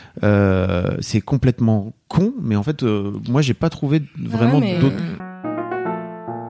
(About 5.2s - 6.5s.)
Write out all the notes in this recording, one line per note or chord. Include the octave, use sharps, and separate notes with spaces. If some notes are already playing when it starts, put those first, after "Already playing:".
Already playing: F#3 F#4
A#2 D#4
F4
F#4
F3 A3 A4
A#2